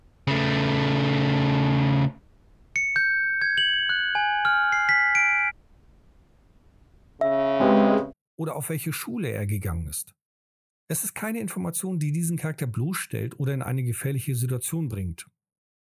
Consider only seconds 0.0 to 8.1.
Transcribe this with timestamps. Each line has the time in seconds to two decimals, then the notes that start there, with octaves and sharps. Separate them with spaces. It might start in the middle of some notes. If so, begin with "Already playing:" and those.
0.27 C#3 A3
2.76 C#7
2.96 G6
3.42 G#6
3.58 F#7
3.89 F#6
4.15 G#5
4.45 F6
4.72 C7
4.89 B6
5.15 D7
7.21 C#3 E5
7.60 G#3 C4 G4 B4